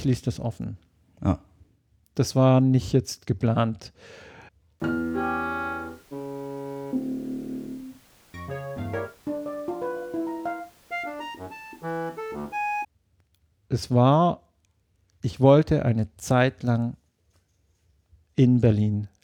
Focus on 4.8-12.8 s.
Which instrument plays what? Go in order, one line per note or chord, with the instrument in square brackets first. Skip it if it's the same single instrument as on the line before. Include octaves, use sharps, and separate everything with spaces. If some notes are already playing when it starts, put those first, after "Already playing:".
[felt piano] E2 F6
[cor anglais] C#4 [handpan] G4
[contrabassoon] C#3
[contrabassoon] D1 [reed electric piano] C4
[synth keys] F2 C#6 A#6 D7
C#3 G#4 C#5
E2 G2 A3 F5
E4 G4 A#4 C#5 D5 E5
[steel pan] D4
D5
F4
B4
F5
E4
A#5
F5
[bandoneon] F5
D4
A#5
F#2
A5
E3
A4
D2
G#5